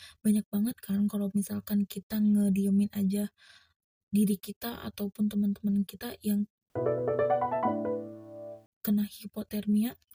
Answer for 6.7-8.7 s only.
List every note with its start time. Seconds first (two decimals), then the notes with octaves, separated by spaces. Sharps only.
6.75 B2 B3 E4 B4
6.86 A4 D5
6.97 B4
7.07 A4 D5
7.19 A4 D5
7.30 D5 F#5
7.41 F#5 B5
7.51 E5 A5
7.63 A2 A3 D4 F#5 B5
7.85 B4